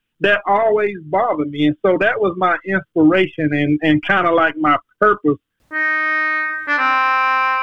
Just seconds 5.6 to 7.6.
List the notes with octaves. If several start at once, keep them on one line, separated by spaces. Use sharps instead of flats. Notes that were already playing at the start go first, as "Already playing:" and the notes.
D#4
D4
C4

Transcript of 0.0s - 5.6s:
that always bothered me. And so that was my inspiration and, and kind of like my purpose